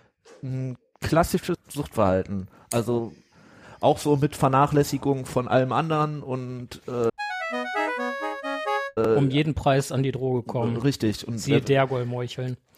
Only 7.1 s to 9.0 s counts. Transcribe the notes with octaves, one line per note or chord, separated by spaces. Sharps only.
G#5
F#5
E5
B3 D#5
F#5
D#4 G#4 E5
B4
B3 C#5
D#4 G#4
C#4 D#5
G#4 C#5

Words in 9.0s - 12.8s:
um jeden Preis an die Droge kommen. richtig und Siehe äh, Dergol meucheln.